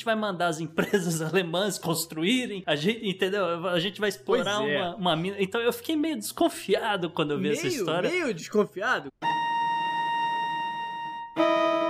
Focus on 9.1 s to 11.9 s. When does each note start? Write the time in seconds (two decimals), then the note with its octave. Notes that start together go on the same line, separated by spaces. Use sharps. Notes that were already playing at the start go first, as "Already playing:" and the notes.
9.23 A#5
11.36 E4 D#5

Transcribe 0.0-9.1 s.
vai mandar as empresas alemãs construírem, a gente, entendeu? A gente vai explorar é. uma, uma mina. Então eu fiquei meio desconfiado quando eu vi meio, essa história. Meio desconfiado,